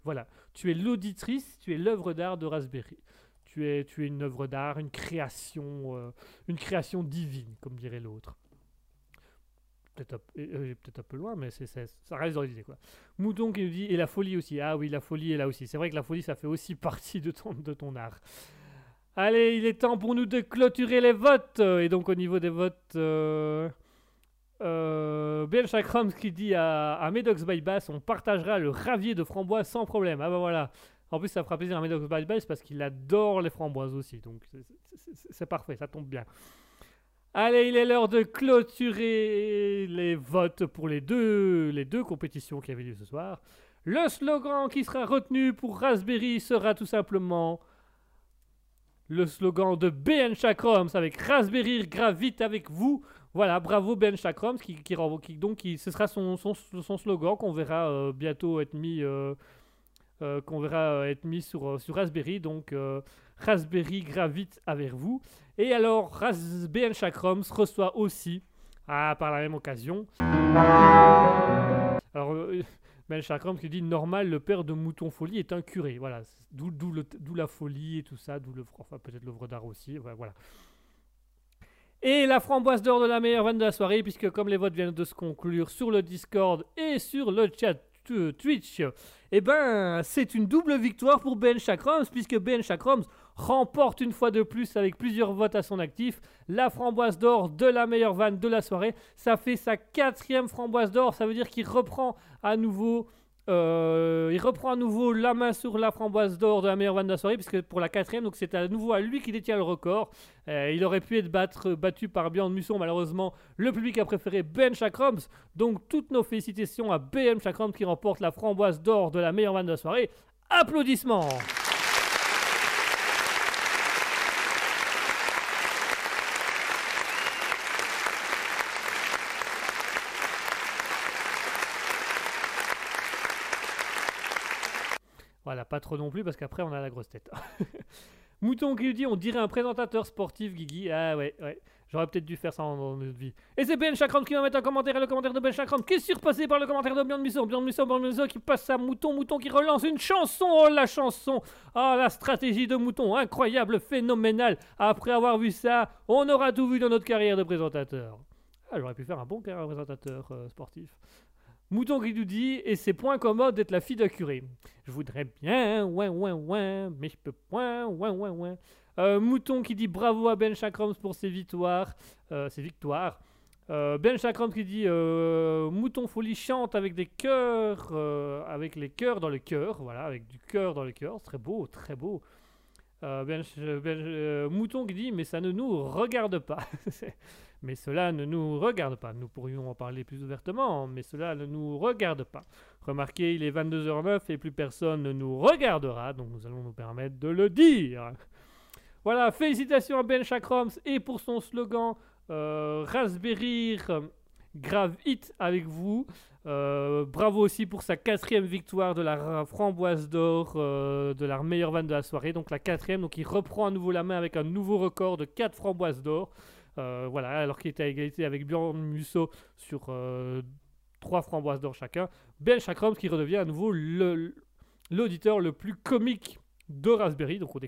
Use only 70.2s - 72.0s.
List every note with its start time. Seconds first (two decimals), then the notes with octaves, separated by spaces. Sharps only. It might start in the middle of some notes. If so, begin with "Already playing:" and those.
Already playing: E2
70.33 D#3
70.55 E2 E3
70.79 G3
71.01 F#4
71.23 F#3
71.47 B2
71.69 C4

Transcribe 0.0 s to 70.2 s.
Voilà. Tu es l'auditrice, tu es l'œuvre d'art de Raspberry. Tu es, tu es une œuvre d'art, une création, euh, une création divine, comme dirait l'autre. Peut-être un, euh, peu loin, mais c'est, c'est- ça reste dans l'idée. Quoi. Mouton qui nous dit, et la folie aussi. Ah oui, la folie est là aussi. C'est vrai que la folie, ça fait aussi partie de ton, de ton art. Allez, il est temps pour nous de clôturer les votes. Et donc, au niveau des votes, euh, euh, Ben qui dit à, à Medox by Bass, on partagera le ravier de framboise sans problème. Ah bah voilà. En plus, ça fera plaisir à by Bass parce qu'il adore les framboises aussi. Donc, c'est- parfait, ça tombe bien. Allez, il est l'heure de clôturer les votes pour les deux, les deux compétitions qui avaient lieu ce soir. Le slogan qui sera retenu pour Raspberry sera tout simplement le slogan de Ben Chakrams avec Raspberry gravite avec vous. Voilà, bravo Ben Chakrams qui, qui, qui- donc ce sera son, son, son slogan qu'on verra euh, bientôt être mis euh, euh, qu'on verra euh, être mis sur, euh, sur Raspberry. Donc Raspberry gravite avec vous. Et alors Ras- Ben Chakrams reçoit aussi ah, par la même occasion.